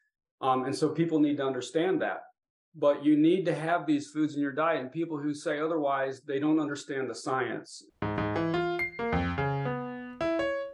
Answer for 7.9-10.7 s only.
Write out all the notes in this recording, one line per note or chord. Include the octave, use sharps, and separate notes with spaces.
G#2
G#2
E3
F4
C7
A#3
F2
C#3
B3
E4
C#5